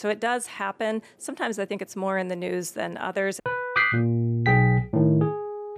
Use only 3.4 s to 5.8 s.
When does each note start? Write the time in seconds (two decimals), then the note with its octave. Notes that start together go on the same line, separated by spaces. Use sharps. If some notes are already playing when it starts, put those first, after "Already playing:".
3.46 B4
3.76 D6 D#6 F#6 G6 B6 C7
3.93 A#2
4.46 B1 G#4 G5 B6
4.93 A2 D#3
5.21 G#4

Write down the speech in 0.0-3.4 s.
So it does happen. Sometimes I think it's more in the news than others.